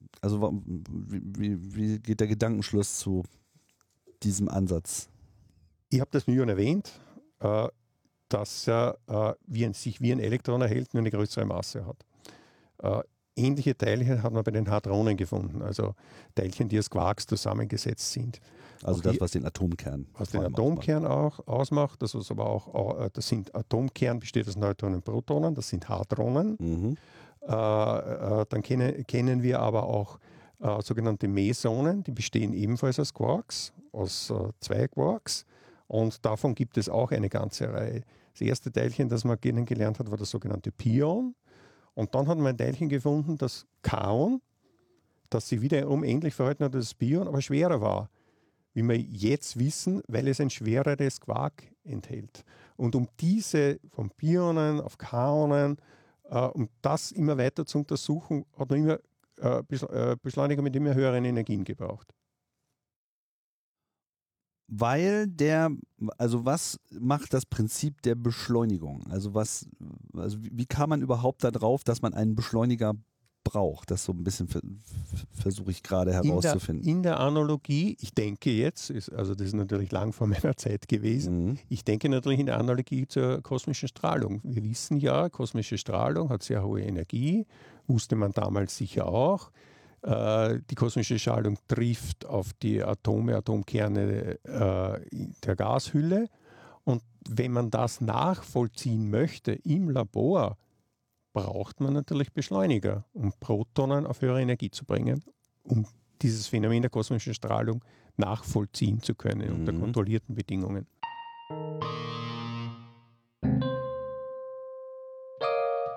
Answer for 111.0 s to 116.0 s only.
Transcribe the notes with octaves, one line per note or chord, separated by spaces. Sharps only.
A#5
D#3 A4 A#4
A#2 D5 C6 C#6 D#6
D#2 C3 G#3 B3 C4
C5
A#4 C#5 D#5 F5 D6 D#6